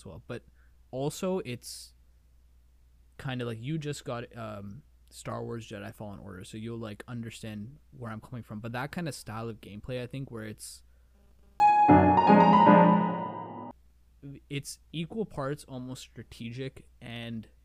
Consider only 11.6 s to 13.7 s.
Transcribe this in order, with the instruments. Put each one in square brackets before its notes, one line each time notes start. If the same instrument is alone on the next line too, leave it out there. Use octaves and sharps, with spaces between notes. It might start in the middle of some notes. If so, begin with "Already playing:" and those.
Already playing: [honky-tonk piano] G#5
[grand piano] F#2 D3 F#3 D4
[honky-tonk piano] A#5
[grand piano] F3 G#3 D4 [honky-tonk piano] G#5
[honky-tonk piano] A#5
B5
[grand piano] F3 G#3 D4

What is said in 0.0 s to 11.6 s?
well. But also it's kind of like you just got um star wars jedi fallen order so you'll like understand where i'm coming from. But that kind of style of gameplay i think where it's